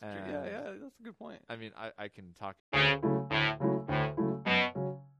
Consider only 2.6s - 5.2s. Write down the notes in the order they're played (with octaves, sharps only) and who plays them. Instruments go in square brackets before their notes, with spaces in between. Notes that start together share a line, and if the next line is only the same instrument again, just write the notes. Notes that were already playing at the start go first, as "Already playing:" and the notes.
[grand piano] D2 [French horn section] C#3
[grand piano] C#3 F#3 A3 E4
[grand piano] D2 [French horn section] A2
[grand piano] C#3 F#3 A3 E4
[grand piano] D2 [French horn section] A2
[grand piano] C#3 F#3 A3 E4
[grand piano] F#2 [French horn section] B2
[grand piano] C#3 F#3 C#4